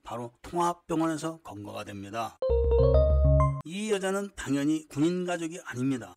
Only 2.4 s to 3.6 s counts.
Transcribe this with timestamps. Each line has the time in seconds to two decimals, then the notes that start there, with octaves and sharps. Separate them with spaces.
2.42 C5
2.49 C2 A#4
2.64 C2
2.71 A#4
2.79 C3 C5 C#5
2.94 C#2 D#5
3.10 C#2
3.24 C#3
3.40 C6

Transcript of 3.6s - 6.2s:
이 여자는 당연히 군인 가족이 아닙니다.